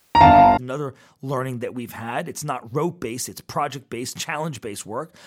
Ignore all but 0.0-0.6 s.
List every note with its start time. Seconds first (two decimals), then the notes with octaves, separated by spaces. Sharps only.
0.15 A#5
0.21 G1 F5 A5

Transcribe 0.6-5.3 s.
another learning that we've had. It's not rote based, it's project based, challenge based work